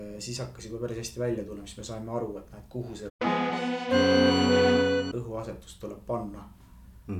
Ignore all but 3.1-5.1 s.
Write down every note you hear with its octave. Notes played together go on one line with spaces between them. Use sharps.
F3 G#3 B3
F#5
F#2 C#3 C5 F#6
B4